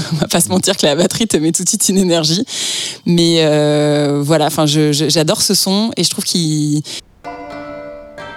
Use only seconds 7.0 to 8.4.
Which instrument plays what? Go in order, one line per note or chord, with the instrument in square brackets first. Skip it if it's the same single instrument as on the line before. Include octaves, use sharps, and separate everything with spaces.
[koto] D4 [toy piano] B4 F5 B5
[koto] A3 D4
[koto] A#3 G4 A4 [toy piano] D5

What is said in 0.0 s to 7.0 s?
on va pas se mentir que la batterie te met tout de suite une énergie, mais voilà, enfin j'adore ce son et je trouve qu'il